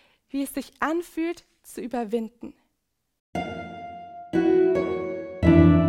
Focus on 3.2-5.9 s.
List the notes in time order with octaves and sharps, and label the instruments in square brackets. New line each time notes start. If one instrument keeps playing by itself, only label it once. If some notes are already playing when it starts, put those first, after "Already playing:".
[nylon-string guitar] F5
E4 F#4
C#5
[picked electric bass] F2 E3 [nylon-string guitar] D4 E4 E5